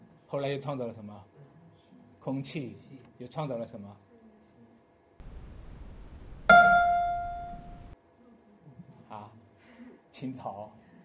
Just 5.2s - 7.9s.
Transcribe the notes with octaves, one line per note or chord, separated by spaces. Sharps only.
F5